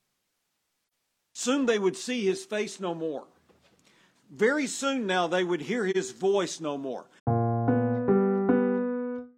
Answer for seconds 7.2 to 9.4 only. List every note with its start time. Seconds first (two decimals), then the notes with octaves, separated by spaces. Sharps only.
7.27 A#2
7.68 B3
8.08 G3
8.49 B3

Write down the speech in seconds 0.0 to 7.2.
Soon they would see his face no more. Very soon now they would hear his voice no more.